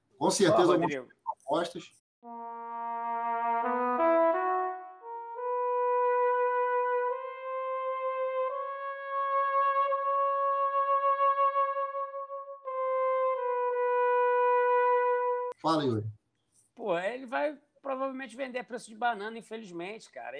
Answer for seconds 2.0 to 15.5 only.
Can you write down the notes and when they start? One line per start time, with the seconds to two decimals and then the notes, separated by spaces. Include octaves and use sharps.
2.25 A#3
3.64 B3
3.98 E4
4.34 F#4
5.03 A#4
5.37 B4
7.11 C5
8.50 C#5
9.89 C#5
12.67 C5
13.36 B4
13.71 B4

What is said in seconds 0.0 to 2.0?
Com certeza, algumas propostas.